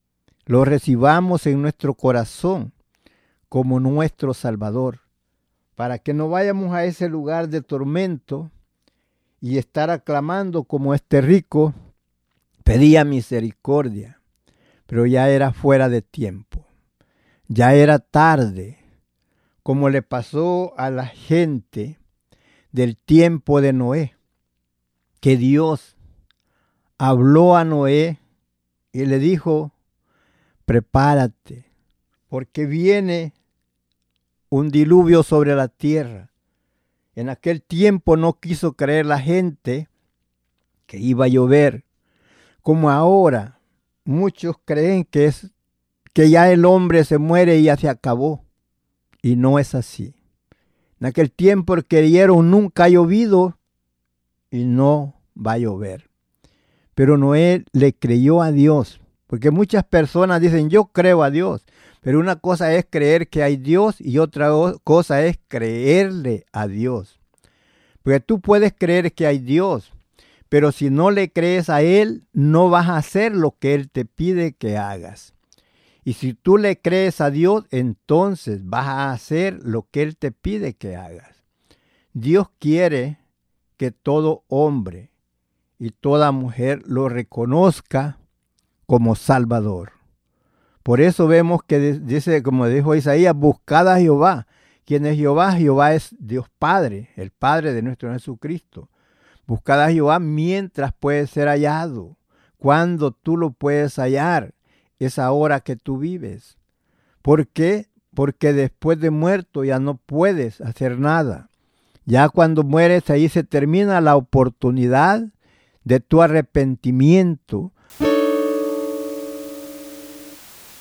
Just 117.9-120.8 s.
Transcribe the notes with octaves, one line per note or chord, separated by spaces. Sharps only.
D4 D#4 A4 C#5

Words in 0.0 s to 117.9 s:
lo recibamos en nuestro corazón como nuestro Salvador, para que no vayamos a ese lugar de tormento y estar aclamando como este rico pedía misericordia. Pero ya era fuera de tiempo, ya era tarde, como le pasó a la gente del tiempo de Noé, que Dios habló a Noé y le dijo, prepárate, porque viene un diluvio sobre la tierra. En aquel tiempo no quiso creer la gente que iba a llover, como ahora muchos creen que es que ya el hombre se muere y ya se acabó. Y no es así. En aquel tiempo creyeron nunca ha llovido y no va a llover. Pero Noé le creyó a Dios, porque muchas personas dicen yo creo a Dios, pero una cosa es creer que hay Dios y otra cosa es creerle a Dios. Porque tú puedes creer que hay Dios, pero si no le crees a Él, no vas a hacer lo que Él te pide que hagas. Y si tú le crees a Dios, entonces vas a hacer lo que Él te pide que hagas. Dios quiere que todo hombre y toda mujer lo reconozca como Salvador. Por eso vemos que dice, como dijo Isaías, buscad a Jehová. ¿Quién es Jehová? Jehová es Dios Padre, el Padre de nuestro Jesucristo. Buscad a Jehová mientras puede ser hallado. Cuando tú lo puedes hallar, es ahora que tú vives. ¿Por qué? Porque después de muerto ya no puedes hacer nada. Ya cuando mueres ahí se termina la oportunidad de tu arrepentimiento.